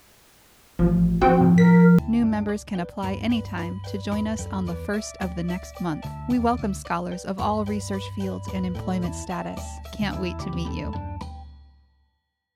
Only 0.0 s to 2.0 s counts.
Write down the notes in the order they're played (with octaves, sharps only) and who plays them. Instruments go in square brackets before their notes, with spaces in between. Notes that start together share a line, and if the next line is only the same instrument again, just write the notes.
[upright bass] A1 [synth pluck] F3
[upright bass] F3 [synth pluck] C4 F#4 G5
[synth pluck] A2
[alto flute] A#4 [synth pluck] B6